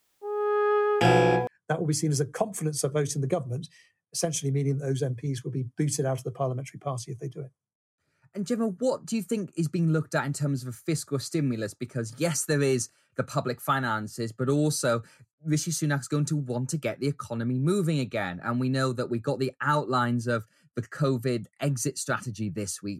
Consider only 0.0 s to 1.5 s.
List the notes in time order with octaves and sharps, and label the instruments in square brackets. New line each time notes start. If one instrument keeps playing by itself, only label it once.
[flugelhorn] G#4
[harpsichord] B1 F3 [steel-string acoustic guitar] B2 [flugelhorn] G#5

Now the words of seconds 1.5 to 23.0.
that will be seen as a confidence vote in the government, essentially meaning that those MPs will be booted out of the parliamentary party if they do it. And Gemma, what do you think is being looked at in terms of a fiscal stimulus? Because yes, there is the public finances, but also Rishi Sunak's going to want to get the economy moving again. And we know that we got the outlines of the COVID exit strategy this week,